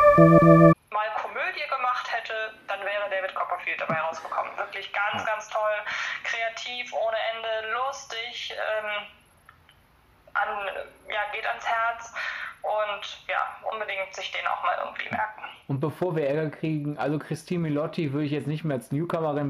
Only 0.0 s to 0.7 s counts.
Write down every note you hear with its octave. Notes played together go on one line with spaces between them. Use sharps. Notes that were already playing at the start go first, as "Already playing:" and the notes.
Already playing: D5
E3
E3